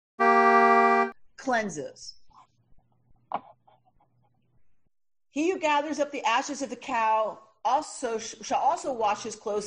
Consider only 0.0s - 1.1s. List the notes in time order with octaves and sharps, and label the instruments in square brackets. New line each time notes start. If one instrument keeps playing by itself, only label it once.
[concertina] A#3 G4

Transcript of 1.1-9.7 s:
cleanses. He who gathers up the ashes of the cow also shall also wash his clothes